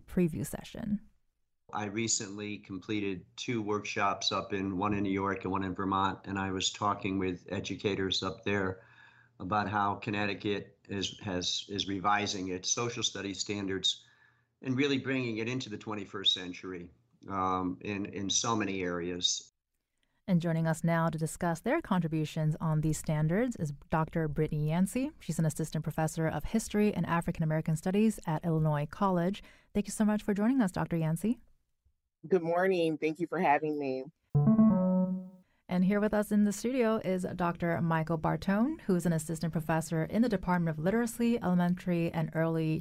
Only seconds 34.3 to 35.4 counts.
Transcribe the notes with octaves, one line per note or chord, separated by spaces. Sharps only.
D3
A3
A3
F#3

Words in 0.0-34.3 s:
preview session. I recently completed two workshops up in one in New York and one in Vermont, and I was talking with educators up there about how Connecticut is has is revising its social studies standards and really bringing it into the 21st century um, in, in so many areas. And joining us now to discuss their contributions on these standards is Dr. Brittney Yancy. She's an assistant professor of history and African American studies at Illinois College. Thank you so much for joining us, Dr. Yancy. Good morning. Thank you for having me.